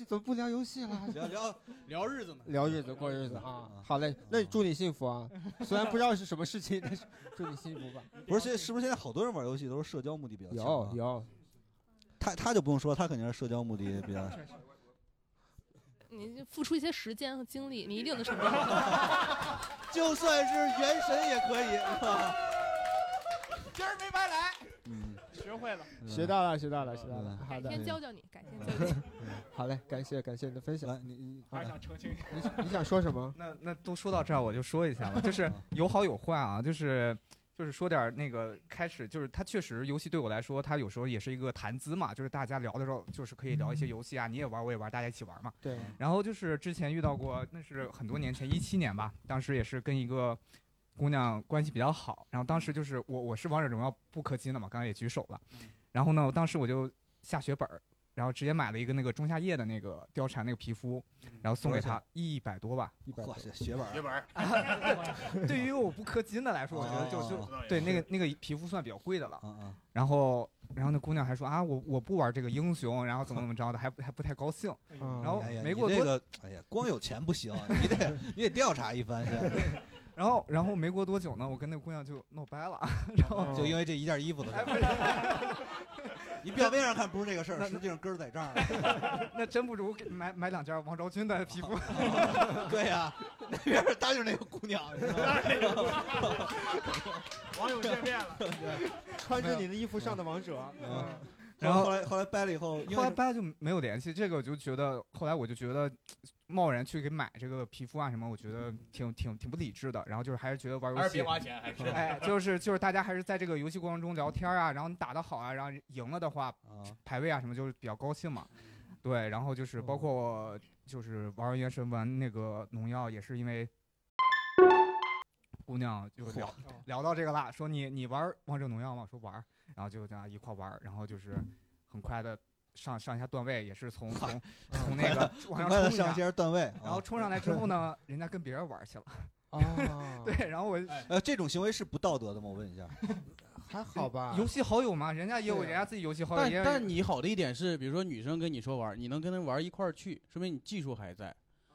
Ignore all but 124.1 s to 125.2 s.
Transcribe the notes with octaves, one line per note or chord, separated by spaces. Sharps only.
C6
A6
F#4
A5
C6